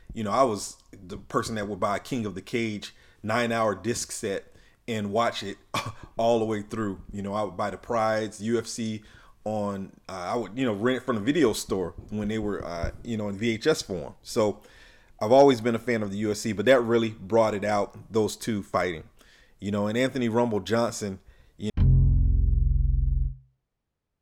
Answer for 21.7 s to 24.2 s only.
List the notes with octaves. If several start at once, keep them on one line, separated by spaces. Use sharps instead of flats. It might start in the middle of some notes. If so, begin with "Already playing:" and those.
F1 C2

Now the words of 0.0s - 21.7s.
You know, I was the person that would buy King of the Cage nine hour disc set and watch it all the way through. You know, I would buy the Prides, UFC on, uh, I would, you know, rent it from the video store when they were, uh, you know, in VHS form. So I've always been a fan of the UFC, but that really brought it out, those two fighting. You know, and Anthony Rumble Johnson, you